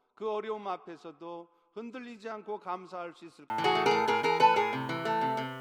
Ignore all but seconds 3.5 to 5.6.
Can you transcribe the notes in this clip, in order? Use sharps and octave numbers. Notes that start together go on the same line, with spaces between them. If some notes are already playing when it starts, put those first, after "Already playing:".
Already playing: A2
E3
F#4 G#4
A3
G#4 A#4
A2
A2 G#4 A#4
E3 G#4 A#4
A3 A4 B4
A2 G#4 A#4
C3
E3
A3
C3
C3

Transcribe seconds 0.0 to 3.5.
그 어려움 앞에서도 흔들리지 않고 감사할 수 있을